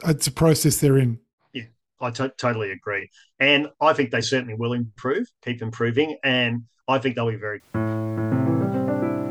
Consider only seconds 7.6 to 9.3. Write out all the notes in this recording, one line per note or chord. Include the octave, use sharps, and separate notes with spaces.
A2
A2
C3
E3
G3
C4
D4
E4